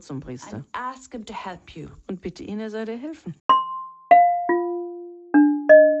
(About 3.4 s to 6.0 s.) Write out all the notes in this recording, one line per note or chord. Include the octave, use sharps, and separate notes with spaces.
C6
F5
F4
D4
D#5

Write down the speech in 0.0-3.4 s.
zum Priester and ask him to help you. und bitte ihn, er soll dir helfen.